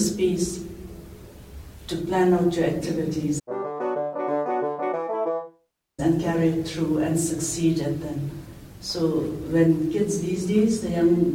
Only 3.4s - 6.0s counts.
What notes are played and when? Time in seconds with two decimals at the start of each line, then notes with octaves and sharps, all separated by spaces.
3.48 B2 G3 D4
3.64 D3
3.80 F#3 B3 D4 F#4
3.96 D3
4.13 F#3 B3 D4 F#4
4.28 D3
4.45 F#3 B3 D4 F#4
4.62 D3
4.77 F#3 B3 D4 F#4
4.93 E3
5.09 A3 E4
5.26 E3